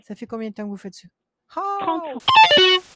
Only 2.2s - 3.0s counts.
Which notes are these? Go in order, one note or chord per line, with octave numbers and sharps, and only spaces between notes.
C6
A5
F5
D5
F#4